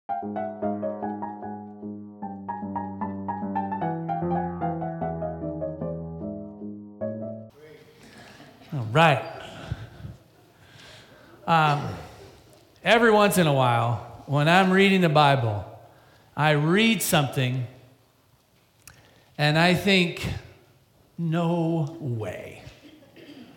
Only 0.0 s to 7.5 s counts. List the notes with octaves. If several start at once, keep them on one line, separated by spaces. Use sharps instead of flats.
F5 G5
G#2
E5 F#5
G#2 D#5 F5
C#5 D#5
G#2 F#5 G#5
G#5 A#5
G#2 F#5 G#5
G#2
G2 G5 A5
G#5 A#5
G2
G#5 A#5
G2 A5 B5
G#5 A#5
G2
G5 A5
A5
E3 F#5 G#5
F5 G5
F2
G5
F#5 G#5
E3 F5 G5
E5 F#5
E2 E5 F#5
D#5 F5
D#3 D5 E5
C#5 D#5
E2 C5 D5
G#2 D5 E5
G#2
A2 C#5 D#5
D5 E5